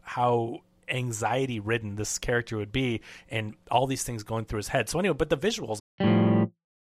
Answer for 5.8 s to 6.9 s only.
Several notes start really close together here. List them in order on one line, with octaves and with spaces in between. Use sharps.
G3 A2 F3